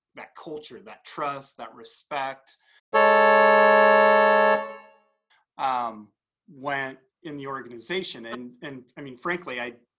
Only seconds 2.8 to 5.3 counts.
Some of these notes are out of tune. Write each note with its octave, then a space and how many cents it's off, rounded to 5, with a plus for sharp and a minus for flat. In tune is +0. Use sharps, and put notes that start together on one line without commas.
G#3 +0 A4 +0 C#5 +0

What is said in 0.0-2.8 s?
that culture that trust that respect